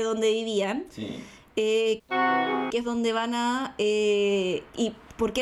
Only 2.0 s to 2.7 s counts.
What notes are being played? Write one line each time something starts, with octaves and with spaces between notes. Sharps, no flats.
C3 F#4
E3
C3 G#4